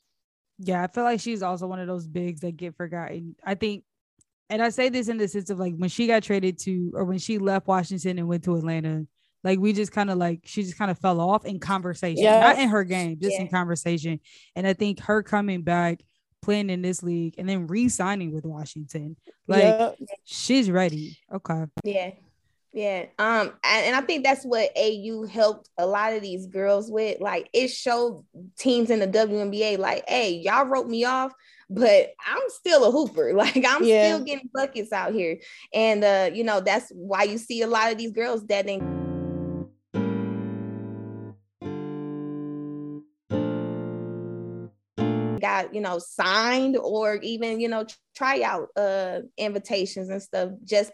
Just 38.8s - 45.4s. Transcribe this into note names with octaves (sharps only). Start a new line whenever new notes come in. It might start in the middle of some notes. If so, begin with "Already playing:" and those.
Already playing: F2 D3 F3 C#4
A2 G3 A#3 C#4
D3 G3 D4 F4
A#2 F3 A3 D4
A#2 A3 D4 F4